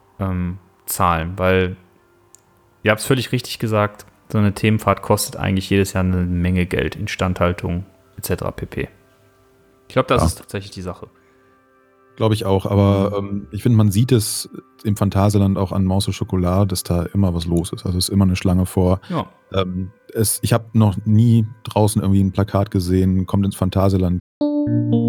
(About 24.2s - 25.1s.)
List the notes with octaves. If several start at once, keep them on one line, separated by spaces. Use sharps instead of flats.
D4
A#2
A#3